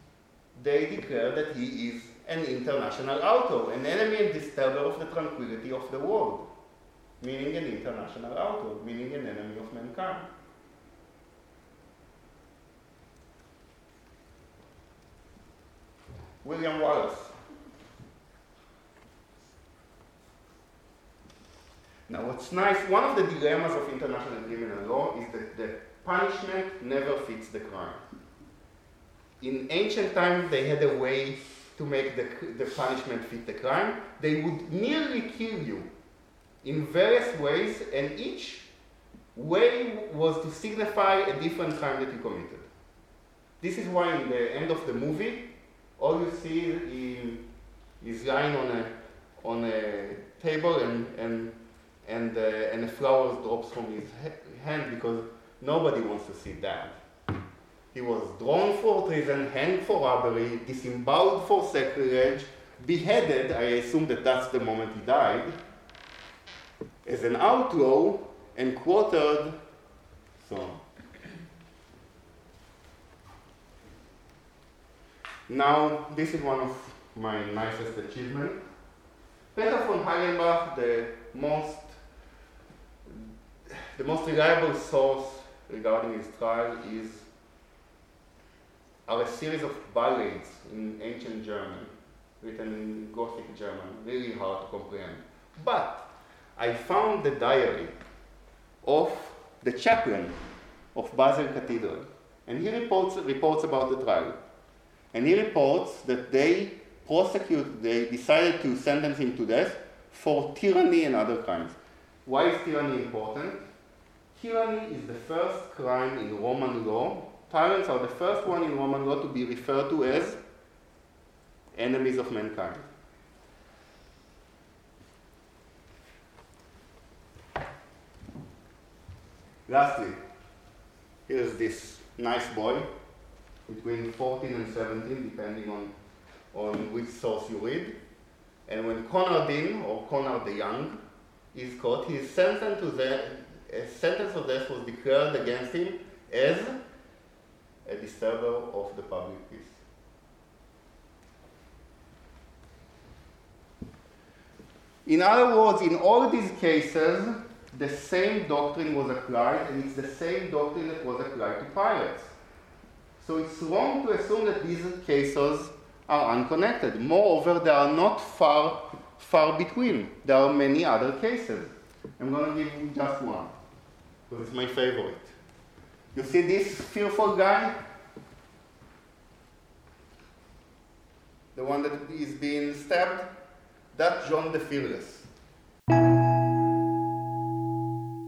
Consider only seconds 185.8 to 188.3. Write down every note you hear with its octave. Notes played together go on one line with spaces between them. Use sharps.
B2 E4 G#5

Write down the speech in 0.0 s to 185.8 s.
they declare that he is an international outlaw, an enemy and disturber of the tranquility of the world, meaning an international outlaw, meaning an enemy of mankind. William Wallace. Now, what's nice, one of the dilemmas of international criminal law is that the punishment never fits the crime. In ancient times, they had a way to make the, the punishment fit the crime. They would nearly kill you in various ways, and each way was to signify a different crime that you committed. This is why in the end of the movie, all you see is, is lying on a, on a table and, and, and, uh, and the flowers drops from his hand because nobody wants to see that. He was drawn for treason, hanged for robbery, disemboweled for sacrilege, beheaded, I assume that that's the moment he died, as an outlaw, and quartered, so Now, this is one of my nicest achievements. Peter von Hagenbach, the most, the most reliable source regarding his trial is are a series of ballads in ancient German written in Gothic German, really hard to comprehend. But I found the diary of the chaplain of Basel Cathedral, and he reports, reports about the trial. And he reports that they prosecuted, they decided to sentence him to death for tyranny and other crimes. Why is tyranny important? Tyranny is the first crime in Roman law. Tyrants are the first one in Roman law to be referred to as enemies of mankind. Lastly, here's this nice boy between 14 and 17, depending on, on which source you read. And when Conradin, or Conrad the Young, is caught, his sentence, to the, a sentence of death was declared against him as a disturber of the public peace. In other words, in all these cases, the same doctrine was applied, and it's the same doctrine that was applied to pirates. So it's wrong to assume that these cases are unconnected. Moreover, they are not far, far between. There are many other cases. I'm going to give you just one, because it's my favorite. You see this fearful guy? The one that is being stabbed? That's John the Fearless.